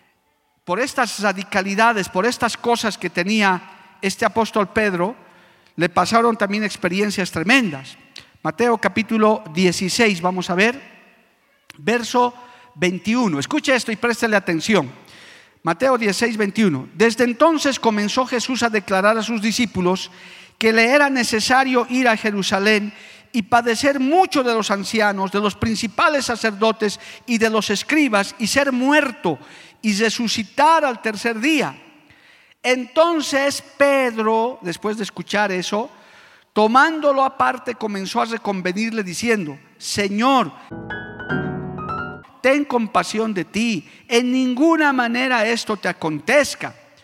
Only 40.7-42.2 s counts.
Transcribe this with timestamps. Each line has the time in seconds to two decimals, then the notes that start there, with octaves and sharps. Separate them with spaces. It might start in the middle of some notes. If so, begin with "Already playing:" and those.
Already playing: B1 A2 E3 F#6
40.90 F#6 G#6
41.19 F#6
41.29 G1 F2 D3 F#3 F6 G6
41.78 D#6
41.89 E6
41.98 F6